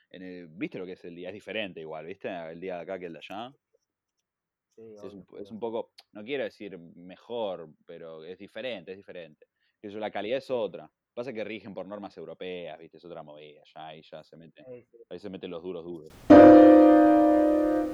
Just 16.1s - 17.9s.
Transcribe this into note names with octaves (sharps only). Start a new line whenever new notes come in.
C4 D#4 F4 B4 C5 D5